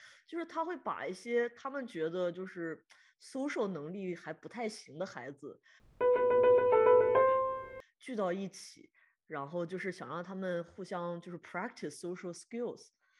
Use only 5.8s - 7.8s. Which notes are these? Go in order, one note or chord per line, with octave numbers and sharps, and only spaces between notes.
B4
B4
B4
B4
B4
A4
B4
B4
C5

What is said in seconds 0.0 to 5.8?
就是他会把一些他们觉得就是 social 能力还不太行的孩子